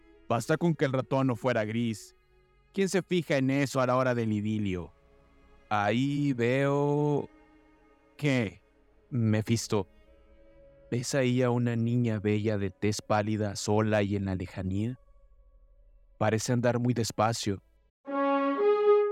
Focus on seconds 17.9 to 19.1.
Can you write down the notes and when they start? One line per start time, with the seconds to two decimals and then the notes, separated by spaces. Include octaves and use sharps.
18.09 C#4
18.62 G#4